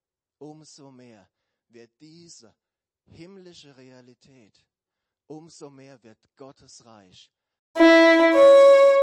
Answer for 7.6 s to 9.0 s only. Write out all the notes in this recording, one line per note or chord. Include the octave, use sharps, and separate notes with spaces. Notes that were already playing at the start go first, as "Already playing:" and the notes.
E4
C#5